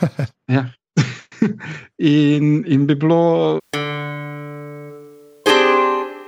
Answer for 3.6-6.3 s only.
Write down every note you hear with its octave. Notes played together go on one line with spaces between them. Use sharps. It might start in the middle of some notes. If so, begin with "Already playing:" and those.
D3
C4 D4 G4 G#4 C5